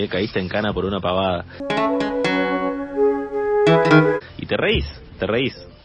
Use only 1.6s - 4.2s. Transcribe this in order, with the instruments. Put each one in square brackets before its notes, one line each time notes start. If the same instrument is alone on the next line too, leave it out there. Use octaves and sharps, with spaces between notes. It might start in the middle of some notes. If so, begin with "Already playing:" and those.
Already playing: [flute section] C#4
[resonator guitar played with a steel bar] G#3
A3
[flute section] B4
[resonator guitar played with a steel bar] G#3
[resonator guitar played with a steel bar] F#3 [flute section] C#4
[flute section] C#4
G#4
G#4
[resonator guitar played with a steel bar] E3 [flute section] B4
[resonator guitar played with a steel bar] E3
D#3
[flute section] G#4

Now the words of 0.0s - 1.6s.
Eh? Caíste en cana por una pavada.